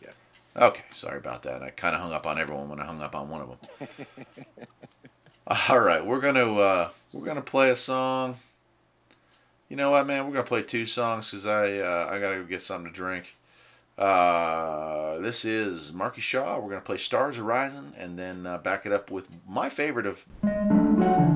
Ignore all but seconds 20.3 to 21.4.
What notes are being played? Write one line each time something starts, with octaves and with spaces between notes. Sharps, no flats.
G#3 D#5
F#3 G#3 A3 D4
F4 F#4 A4 C#5 F#5
C#3 E3 F3 D4